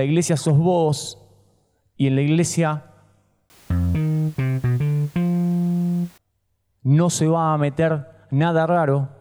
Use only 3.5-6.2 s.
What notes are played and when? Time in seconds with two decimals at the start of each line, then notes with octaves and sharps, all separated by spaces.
3.70 F2
3.95 D#3
4.38 C3
4.64 B2
4.80 D3
5.16 F3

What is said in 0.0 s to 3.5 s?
iglesia sos vos y en la iglesia